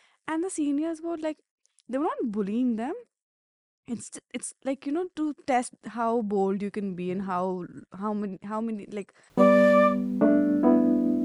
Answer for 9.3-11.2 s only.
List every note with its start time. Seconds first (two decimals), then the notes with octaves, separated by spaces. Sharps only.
9.38 G3 B3 D5
10.21 A3 D4
10.63 B3 E4